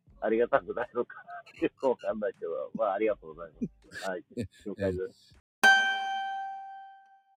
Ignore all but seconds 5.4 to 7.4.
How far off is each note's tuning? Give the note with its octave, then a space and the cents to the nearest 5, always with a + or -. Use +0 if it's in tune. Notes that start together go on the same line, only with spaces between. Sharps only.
G5 -10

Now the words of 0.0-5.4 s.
ありがたくないのか、よくわかんないけど、まあ、ありがとうございます。はい。了解です。